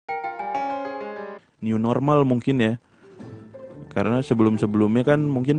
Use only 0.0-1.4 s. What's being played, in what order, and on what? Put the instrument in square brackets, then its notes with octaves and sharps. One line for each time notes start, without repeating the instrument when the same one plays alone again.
[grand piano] A#4 [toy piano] G5
[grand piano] F4 [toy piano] G5
[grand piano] G3 [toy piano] G#5
[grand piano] C#4 [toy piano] G#5
[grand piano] C5
G#4
G#3
G3